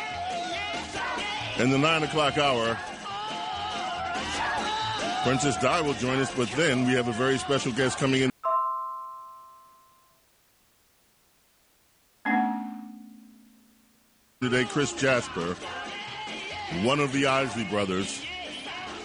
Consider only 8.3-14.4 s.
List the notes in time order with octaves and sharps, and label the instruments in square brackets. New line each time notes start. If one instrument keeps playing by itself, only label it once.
[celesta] E5 C6 D6 E6
[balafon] A3 B3 C#4 D4 F#5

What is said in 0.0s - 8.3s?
I in the nine o'clock hour, Princess Di will join us, but then we have a very special guest coming in